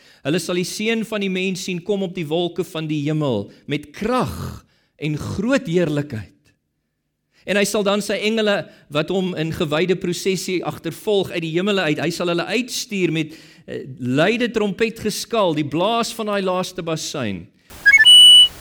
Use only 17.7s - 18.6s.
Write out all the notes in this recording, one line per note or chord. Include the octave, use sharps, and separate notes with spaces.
G#6
C#7
A6
F#7